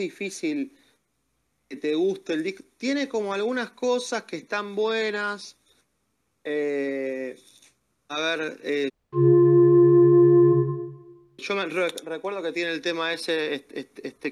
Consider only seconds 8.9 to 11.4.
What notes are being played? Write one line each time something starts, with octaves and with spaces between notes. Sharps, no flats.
C#3 F4